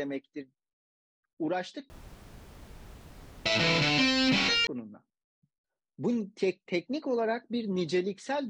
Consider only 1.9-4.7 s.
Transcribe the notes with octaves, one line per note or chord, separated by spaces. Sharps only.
A2 E5
D3 E3
D3
C4
G3 C#4
A#4